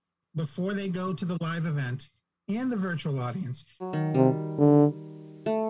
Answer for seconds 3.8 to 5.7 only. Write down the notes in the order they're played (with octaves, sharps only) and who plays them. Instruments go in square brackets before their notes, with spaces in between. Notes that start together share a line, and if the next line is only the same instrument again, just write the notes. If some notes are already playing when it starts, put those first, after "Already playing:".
Already playing: [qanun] F#3
D#3
[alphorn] C3 [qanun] G3
[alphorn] D3
[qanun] A3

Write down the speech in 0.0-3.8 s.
before they go to the live event and the virtual audience,